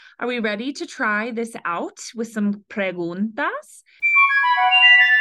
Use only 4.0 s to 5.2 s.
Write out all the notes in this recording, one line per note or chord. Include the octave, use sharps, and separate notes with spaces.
D7
C#6
G#6
B5
F#5
F7
B6
A6